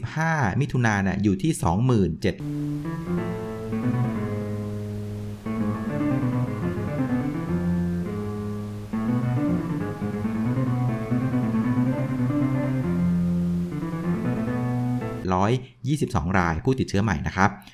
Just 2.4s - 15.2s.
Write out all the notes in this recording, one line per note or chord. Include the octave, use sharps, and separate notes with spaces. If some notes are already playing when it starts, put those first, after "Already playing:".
Already playing: D3
E3
F2 F3
A2 A3
A2 A3
B2 B3
B2 B3
A2 A3
G#2 G#3
A2 A3
G#2 G#3
A2 A3
D3 D4
D3 D4
C3 C4
B2 B3
B2 B3
G#2 G#3
F2 F3
G#2 G#3
D3 D4
C3 C4
B2 B3
D3
E3
F2 F3
G#2 G#3
A2 A3
B2 B3
B2 B3
D3 D4
F2 F3
E3
D3
G#2 G#3
G#2 G#3
G#2 G#3
A2 A3
A2 A3
B2 B3
C3 C4
B2 B3
A2 A3
B2 B3
C3 C4
B2 B3
A2 A3
A2 A3
B2 B3
B2 B3
C3 C4
D4
C3 C4
C3 C4
B2 B3
D3 D4
C3 C4
D4
C3 C4
F2 F3
D3
E3
E3
F2 F3
A2 A3
B2 B3
A2 A3
B2 B3
A2 A3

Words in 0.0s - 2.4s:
15 มิถุนายนน่ะอยู่ที่